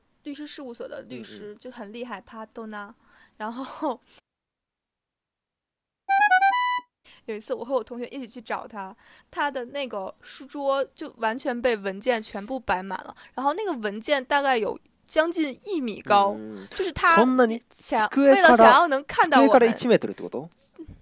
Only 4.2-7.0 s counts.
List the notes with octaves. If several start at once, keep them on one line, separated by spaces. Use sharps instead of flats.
G5
G#5
F#5
G5
B5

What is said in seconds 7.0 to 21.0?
有一次，我和我同学一起去找他，他的那个书桌就完全被文件全部摆满了，然后那个文件大概有将近一米高，就是他想为了想要能看到我们， 就